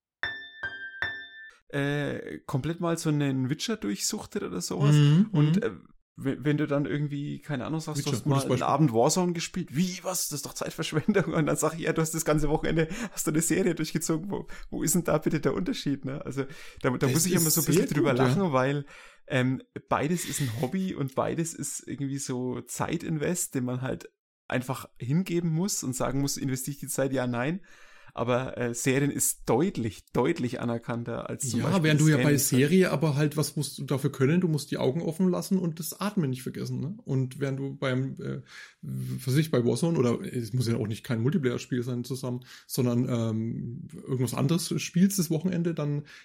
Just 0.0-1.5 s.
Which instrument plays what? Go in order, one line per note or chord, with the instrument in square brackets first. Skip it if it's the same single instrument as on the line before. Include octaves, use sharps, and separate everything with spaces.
[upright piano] A6
G6
A6